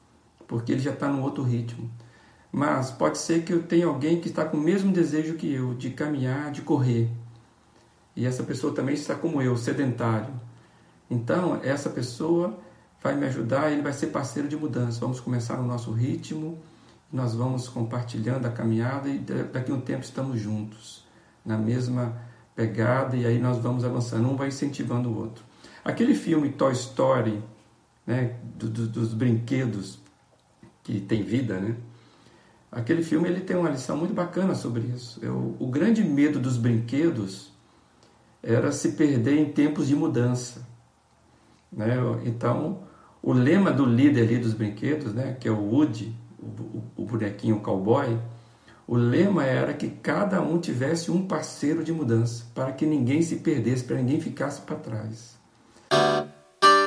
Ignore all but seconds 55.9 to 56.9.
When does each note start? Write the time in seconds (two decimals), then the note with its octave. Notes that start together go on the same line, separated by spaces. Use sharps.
55.91 D2 D3 G3 B3
56.62 G3 D4 G4 D5